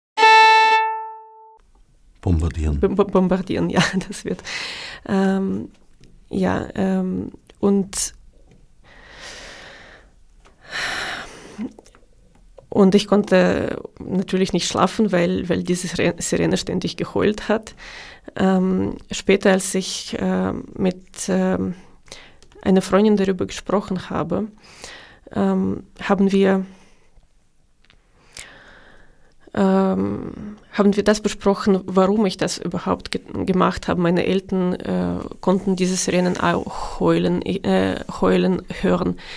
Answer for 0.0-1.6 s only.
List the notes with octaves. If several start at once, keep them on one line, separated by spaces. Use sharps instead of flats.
A4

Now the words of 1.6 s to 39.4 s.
bombardieren. bombardieren, ja, das wird. Ähm, ja, ähm, und, und ich konnte natürlich nicht schlafen, weil, weil diese Sirene ständig geheult hat. Ähm, später, als ich äh, mit äh, einer Freundin darüber gesprochen habe, ähm, haben wir ähm, haben wir das besprochen, warum ich das überhaupt ge gemacht habe. Meine Eltern äh, konnten diese Sirenen auch heulen, äh, heulen hören.